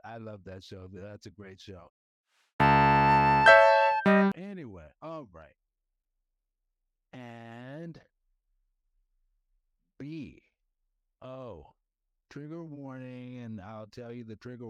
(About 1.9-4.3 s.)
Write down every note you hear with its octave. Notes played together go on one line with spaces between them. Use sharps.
C#2 A5
C#5 E5 G6
G3 D#5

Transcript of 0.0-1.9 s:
I love that show. That's a great show.